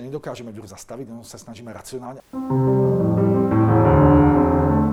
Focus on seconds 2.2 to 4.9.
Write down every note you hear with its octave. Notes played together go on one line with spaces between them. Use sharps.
C4
C3
G3
F2
A2
G3
C4
A2
E1
D2
D3
E1
C4
D3
A3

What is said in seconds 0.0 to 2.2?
nedokážeme virus zastavit, jenom se snažíme racionálně,